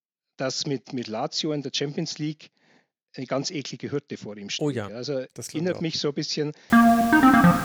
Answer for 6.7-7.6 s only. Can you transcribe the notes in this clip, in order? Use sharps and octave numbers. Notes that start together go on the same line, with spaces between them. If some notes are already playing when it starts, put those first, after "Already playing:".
A#3
D#4
C4
A#3
F3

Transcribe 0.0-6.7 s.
dass mit, mit Lazio in der Champions League eine ganz eklige Hürde vor ihm steht. Oh ja, also das erinnert mich so ein bisschen.